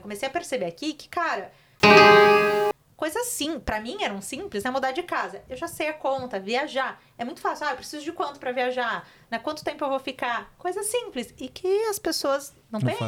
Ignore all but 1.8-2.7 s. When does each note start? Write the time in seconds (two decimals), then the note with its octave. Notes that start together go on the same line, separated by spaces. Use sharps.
1.83 G#3
1.90 G4
1.97 G#4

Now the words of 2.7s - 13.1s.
coisas sim, para mim eram simples, né? Mudar de casa. Eu já sei a conta, viajar. É muito fácil. Ah, eu preciso de quanto para viajar? Né? Quanto tempo eu vou ficar? Coisas simples. E que as pessoas não, não pensam.